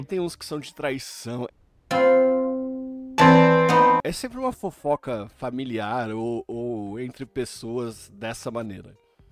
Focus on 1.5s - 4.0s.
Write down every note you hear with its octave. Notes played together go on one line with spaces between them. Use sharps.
C4 F4
E3 C4 D5 A5
B3 D#4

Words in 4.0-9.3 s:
É sempre uma fofoca familiar ou, ou entre pessoas dessa maneira.